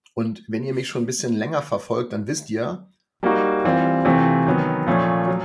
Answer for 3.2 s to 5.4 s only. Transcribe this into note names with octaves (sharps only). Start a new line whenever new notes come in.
G3 A#3 D#4 F#4
E3 G3 C4 F4
C3 E3 A3 C4 F4
D#3 F#3 B3
A#2 F3 A3 C#4
F#3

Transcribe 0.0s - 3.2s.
Und wenn ihr mich schon ein bisschen länger verfolgt, dann wisst ihr,